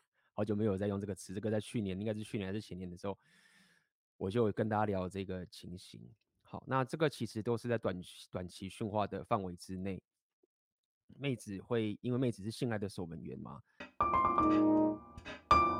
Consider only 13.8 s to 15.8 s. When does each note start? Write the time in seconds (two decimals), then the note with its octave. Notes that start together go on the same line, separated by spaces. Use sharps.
14.01 D6
14.14 C6
14.25 D6
14.38 A#2 G#3 D#4 D6
15.51 D6